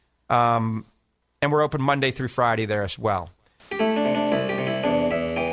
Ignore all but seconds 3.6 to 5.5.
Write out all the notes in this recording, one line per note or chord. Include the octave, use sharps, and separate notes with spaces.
G4
A3 E4
D4
C3
D4
C2 E4
G4
C3
E4
E2 D4
E2 E5
E3 G5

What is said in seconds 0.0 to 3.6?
Um, and we're open Monday through Friday there as well.